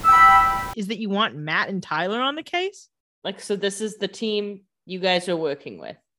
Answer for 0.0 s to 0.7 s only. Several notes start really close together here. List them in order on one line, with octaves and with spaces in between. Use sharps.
E6 G5 B5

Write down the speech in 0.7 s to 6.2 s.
Is that you want Matt and Tyler on the case? like so this is the team you guys are working with.